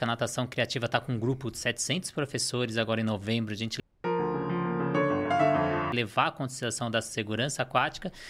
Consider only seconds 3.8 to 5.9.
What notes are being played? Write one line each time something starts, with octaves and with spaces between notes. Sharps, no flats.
F3 A#4
D2
C#3
F3
A#3
C#3
D3 C#5
G1
G1
F5
D3 E5
F2
F3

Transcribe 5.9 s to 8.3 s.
levar a consideração da segurança aquática